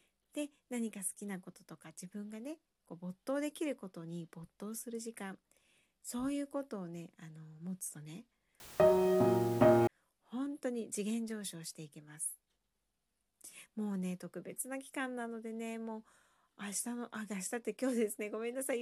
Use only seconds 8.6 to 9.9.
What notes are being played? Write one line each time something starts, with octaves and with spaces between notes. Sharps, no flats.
F#3 D#5
A#2
A#2 D#5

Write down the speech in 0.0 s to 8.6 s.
で、何か好きなこととか自分がね、こう没頭できることに没頭する時間、そういうことをね、あの、持つとね、